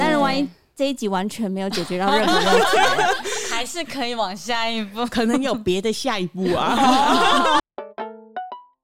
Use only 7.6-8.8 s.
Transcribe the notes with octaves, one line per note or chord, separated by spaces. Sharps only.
G#3 A4 D5
A3 A4 A#4
F#5
B5